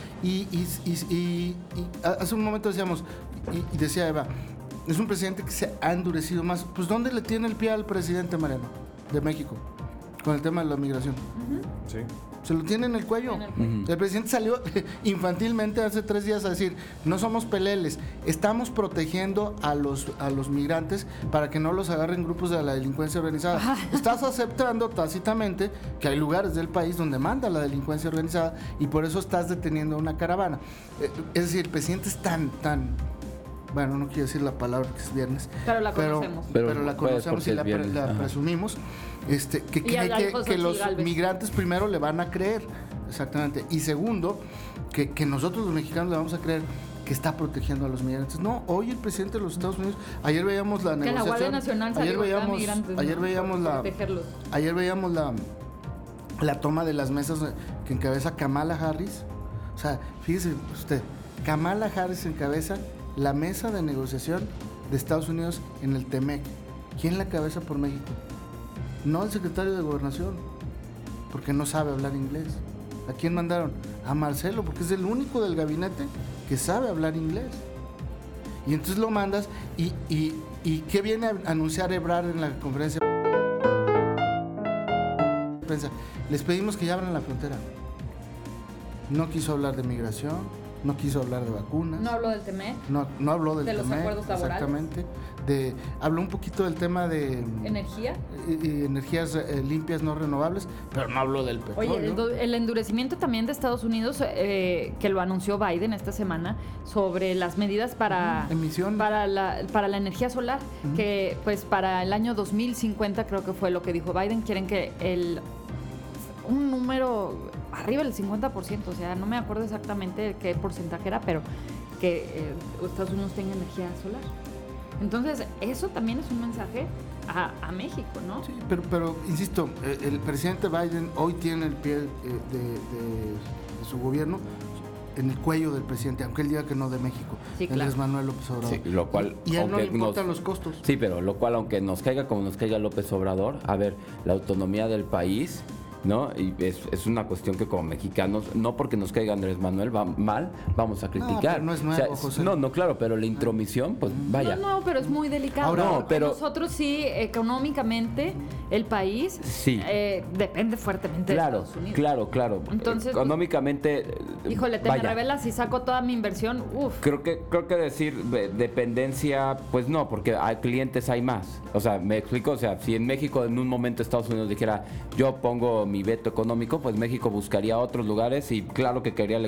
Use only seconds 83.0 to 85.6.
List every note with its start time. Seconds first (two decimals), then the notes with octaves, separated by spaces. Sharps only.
83.01 A1 A4
83.24 A4
83.32 G#3 B4
83.60 C5
83.64 A2 B4
83.87 G#4
83.95 A1 A4
84.18 F5
84.26 A1
84.57 G#3
84.65 E5
84.88 E1 F5
85.19 D3 E5